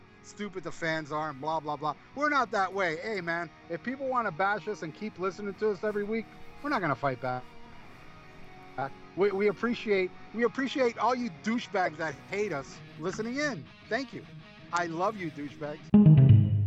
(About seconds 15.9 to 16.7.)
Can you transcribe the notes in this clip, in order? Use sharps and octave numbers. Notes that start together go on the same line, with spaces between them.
G#3
D#3
C3
G#2